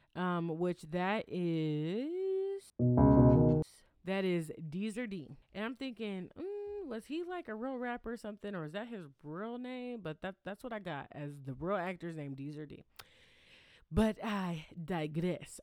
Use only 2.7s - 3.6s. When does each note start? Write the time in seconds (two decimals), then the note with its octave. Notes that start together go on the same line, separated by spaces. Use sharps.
2.79 B2
2.97 C#2
3.17 B2
3.35 D#3